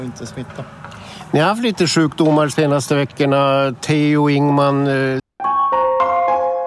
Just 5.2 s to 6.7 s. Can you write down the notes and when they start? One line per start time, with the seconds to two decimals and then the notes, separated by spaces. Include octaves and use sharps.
5.40 G5
5.44 G#5 C#6
5.72 C5 A#5
6.00 F5 C6
6.28 C5 G#5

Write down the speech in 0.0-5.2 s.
inte smitta. Ni har haft lite sjukdomar de senaste veckorna. Theo Ingman, eh,